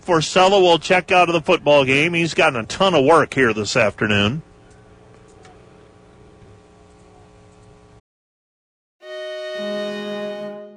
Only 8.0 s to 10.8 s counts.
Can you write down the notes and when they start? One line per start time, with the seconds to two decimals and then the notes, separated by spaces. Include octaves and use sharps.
9.03 F#4 D#5
9.59 G#3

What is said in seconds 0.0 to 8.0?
Forcella will check out of the football game. He's gotten a ton of work here this afternoon.